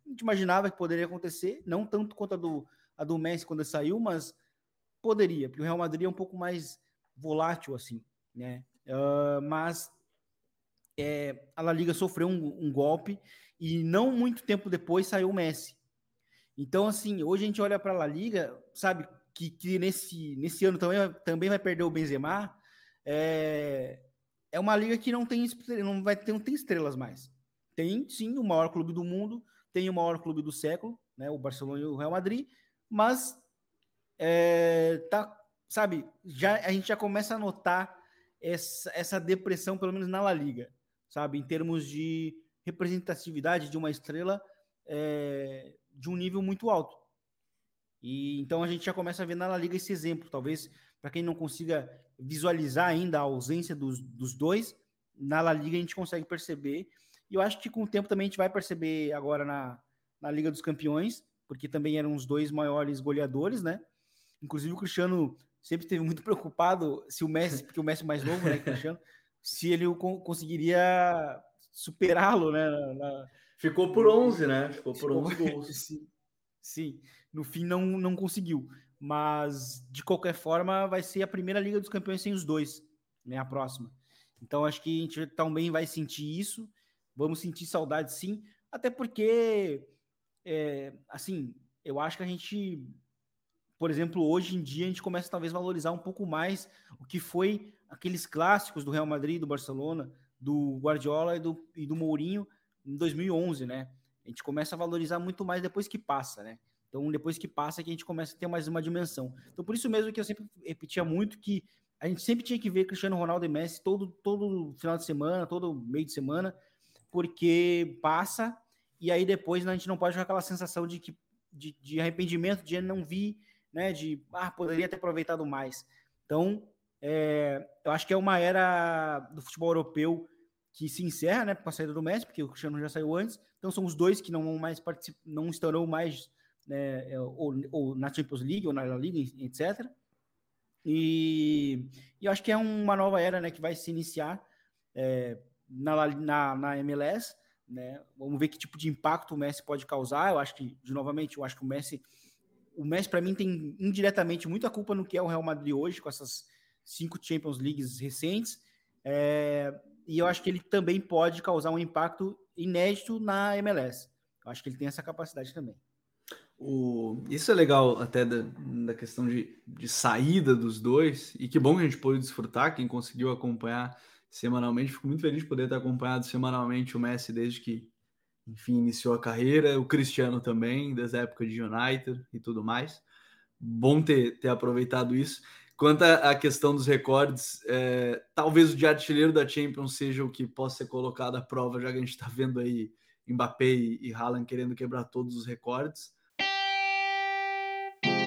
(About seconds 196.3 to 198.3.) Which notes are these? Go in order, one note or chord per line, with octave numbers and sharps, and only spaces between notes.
G4
C3 F3 G#3 C4 G4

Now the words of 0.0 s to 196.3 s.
A gente imaginava que poderia acontecer, não tanto quanto a do, a do Messi quando ele saiu, mas poderia, porque o Real Madrid é um pouco mais volátil assim né? Uh, mas é, a La Liga sofreu um, um, golpe e não muito tempo depois saiu o Messi. Então, assim, hoje a gente olha para a La Liga, sabe, que, que, nesse, nesse ano também, também vai perder o Benzema. É, é uma liga que não tem, não vai ter, não tem estrelas mais. Tem, sim, o maior clube do mundo, tem o maior clube do século, né, o Barcelona e o Real Madrid, mas é, tá, sabe, já, a gente já começa a notar essa, essa depressão, pelo menos na La Liga, sabe? Em termos de representatividade de uma estrela é, de um nível muito alto. E então a gente já começa a ver na La Liga esse exemplo. Talvez para quem não consiga visualizar ainda a ausência dos, dos dois, na La Liga a gente consegue perceber. E eu acho que com o tempo também a gente vai perceber agora na, na Liga dos Campeões, porque também eram os dois maiores goleadores, né? Inclusive o Cristiano sempre esteve muito preocupado se o Messi, porque o Messi é mais novo, né, Cristiano, se ele conseguiria superá-lo, né? Na... Ficou por 11, né? Ficou por 11 gols. Sim, sim, no fim não, não conseguiu. Mas, de qualquer forma, vai ser a primeira Liga dos Campeões sem os dois, né? A próxima. Então, acho que a gente também vai sentir isso. Vamos sentir saudade, sim. Até porque, é, assim, eu acho que a gente por exemplo, hoje em dia a gente começa talvez a valorizar um pouco mais o que foi aqueles clássicos do Real Madrid, do Barcelona, do Guardiola e do, e do Mourinho em 2011, né? A gente começa a valorizar muito mais depois que passa, né? Então, depois que passa, é que a gente começa a ter mais uma dimensão. Então, por isso mesmo que eu sempre repetia muito que a gente sempre tinha que ver Cristiano Ronaldo e Messi todo, todo final de semana, todo meio de semana, porque passa e aí depois a gente não pode ter aquela sensação de que de, de arrependimento de não vir né? De ah, poderia ter aproveitado mais. Então, é, eu acho que é uma era do futebol europeu que se encerra, né, com a saída do Messi, porque o Cristiano já saiu antes. Então são os dois que não mais não estarão mais né, é, ou, ou, na Champions League ou na Liga, etc. E, e, eu acho que é uma nova era, né, que vai se iniciar é, na, na, na MLS, né? Vamos ver que tipo de impacto o Messi pode causar. Eu acho que, de novamente, eu acho que o Messi o Messi, para mim, tem indiretamente muita culpa no que é o Real Madrid hoje, com essas cinco Champions Leagues recentes. É, e eu acho que ele também pode causar um impacto inédito na MLS. Eu acho que ele tem essa capacidade também. O, isso é legal até da, da questão de, de saída dos dois, e que bom que a gente pôde desfrutar, quem conseguiu acompanhar semanalmente. Fico muito feliz de poder ter acompanhado semanalmente o Messi desde que enfim, iniciou a carreira, o Cristiano também, das épocas de United e tudo mais. Bom ter, ter aproveitado isso. Quanto à questão dos recordes, é, talvez o de artilheiro da Champions seja o que possa ser colocado à prova, já que a gente está vendo aí Mbappé e Haaland querendo quebrar todos os recordes